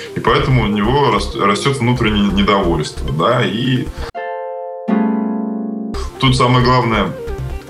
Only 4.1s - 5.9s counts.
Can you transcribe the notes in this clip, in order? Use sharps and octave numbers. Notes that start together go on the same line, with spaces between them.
A4 C5 F5
G3 A3 B3 C#4 F4 G#4